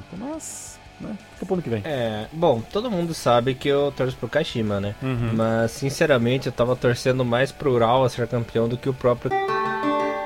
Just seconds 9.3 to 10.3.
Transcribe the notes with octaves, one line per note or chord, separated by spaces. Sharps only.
G4
A3
A3
D4
G4